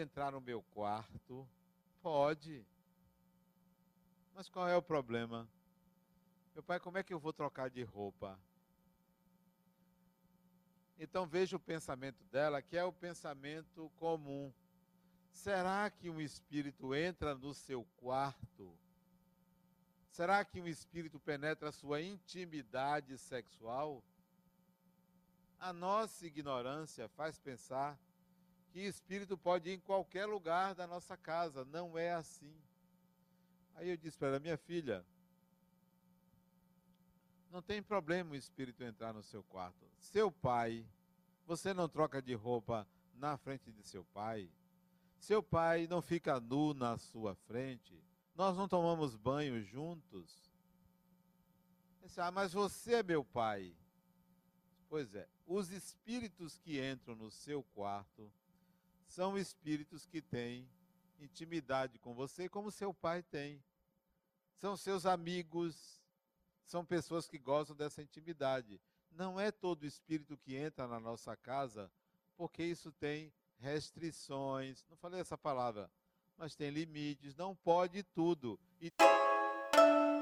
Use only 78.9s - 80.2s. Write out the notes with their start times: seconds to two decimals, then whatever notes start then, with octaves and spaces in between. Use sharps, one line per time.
78.99 E4 G#4 C5 C#5
79.73 D4 E5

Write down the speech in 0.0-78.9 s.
entrar no meu quarto? Pode. Mas qual é o problema? Meu pai, como é que eu vou trocar de roupa? Então veja o pensamento dela, que é o pensamento comum. Será que um espírito entra no seu quarto? Será que um espírito penetra a sua intimidade sexual? A nossa ignorância faz pensar que espírito pode ir em qualquer lugar da nossa casa. Não é assim. Aí eu disse para ela, minha filha, não tem problema o espírito entrar no seu quarto. Seu pai, você não troca de roupa na frente de seu pai. Seu pai não fica nu na sua frente. Nós não tomamos banho juntos. Disse, ah, mas você é meu pai. Pois é, os espíritos que entram no seu quarto são espíritos que têm intimidade com você, como seu pai tem. São seus amigos, são pessoas que gostam dessa intimidade. Não é todo espírito que entra na nossa casa, porque isso tem restrições. Não falei essa palavra, mas tem limites, não pode tudo. E